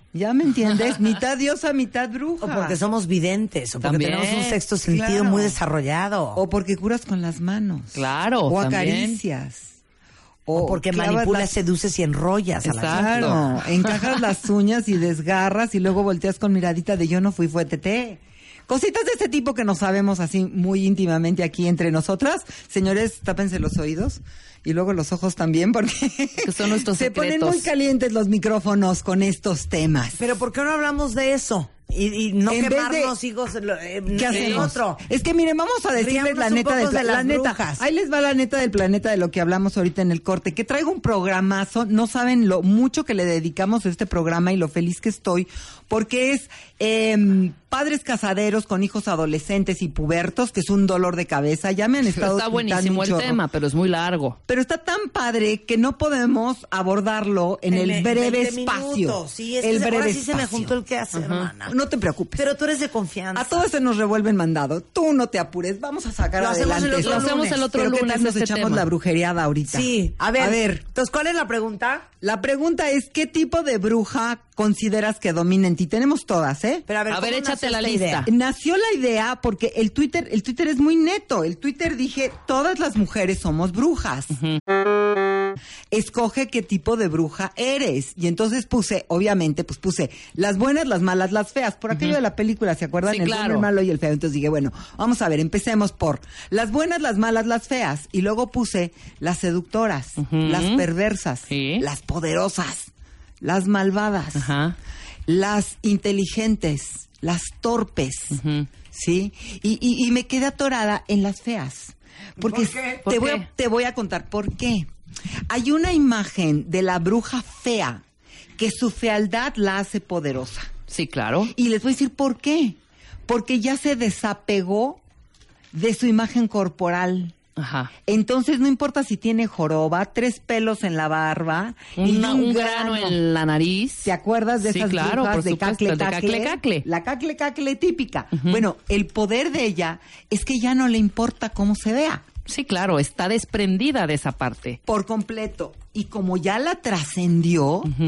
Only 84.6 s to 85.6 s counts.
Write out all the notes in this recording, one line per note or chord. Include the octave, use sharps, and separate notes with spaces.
G3
G#3
G3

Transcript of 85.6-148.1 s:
Escoge qué tipo de bruja eres. Y entonces puse, obviamente, pues puse las buenas, las malas, las feas. Por aquello de la película, ¿se acuerdan? Sí, el claro. bueno, el malo y el feo. Entonces dije, bueno, vamos a ver, empecemos por las buenas, las malas, las feas. Y luego puse las seductoras, las perversas, Sí. las poderosas, las malvadas las inteligentes, las torpes. ¿sí? Y, y- y me quedé atorada en las feas. Porque ¿Por qué? Te, ¿Por voy qué? A, te voy a contar por qué. Hay una imagen de la bruja fea que su fealdad la hace poderosa. Sí, claro. Y les voy a decir por qué. Porque ya se desapegó de su imagen corporal. Ajá. Entonces no importa si tiene joroba, tres pelos en la barba, y Una- un grano en la nariz. ¿Te acuerdas de Sí, esas claro, por de supuesto, cacle, de cacle? cacle, cacle. La cacle cacle típica. Bueno, el poder de ella es que ya no le importa cómo se vea Sí, claro, está desprendida de esa parte. por completo. Y como ya la trascendió,